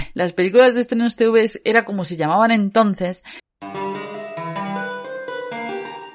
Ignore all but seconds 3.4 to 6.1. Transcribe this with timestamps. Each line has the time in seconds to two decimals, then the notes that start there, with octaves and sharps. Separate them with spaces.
3.62 G2
3.75 G3
3.95 G#3
4.14 E5
4.37 E3
4.56 G3
4.76 B4
5.04 C5
5.28 B4
5.51 A#3
5.69 G4
5.85 A#5